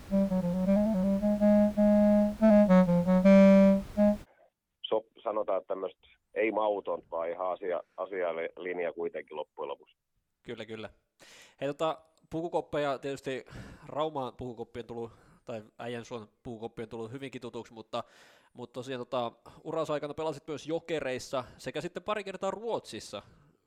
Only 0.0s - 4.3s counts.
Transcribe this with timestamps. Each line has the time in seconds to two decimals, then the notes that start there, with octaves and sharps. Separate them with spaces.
0.11 G3
0.30 F#3
0.42 F3
0.54 F#3
0.67 G3
0.76 G#3
0.86 A3
0.94 F#3
1.03 G3
1.21 G#3
1.40 G#3
1.77 G#3
2.42 A3
2.50 G#3
2.68 F#3
2.87 F3
3.06 F#3
3.24 G3
3.97 G#3